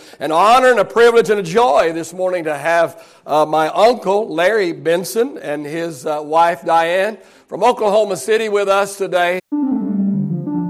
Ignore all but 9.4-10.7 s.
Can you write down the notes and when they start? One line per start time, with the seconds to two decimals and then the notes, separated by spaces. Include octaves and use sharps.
9.52 D4
9.63 C4
9.72 A3
9.81 G3
9.98 G3
10.13 D3
10.30 F3
10.47 D4